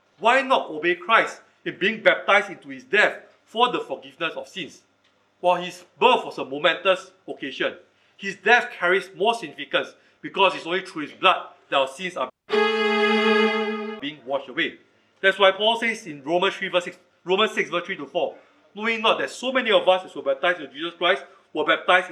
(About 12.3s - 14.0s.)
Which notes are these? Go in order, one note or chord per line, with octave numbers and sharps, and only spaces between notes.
A3 G#4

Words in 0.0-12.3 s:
why not obey Christ in being baptized into his death for the forgiveness of sins? While his birth was a momentous occasion, his death carries more significance because it's only through his blood that our sins are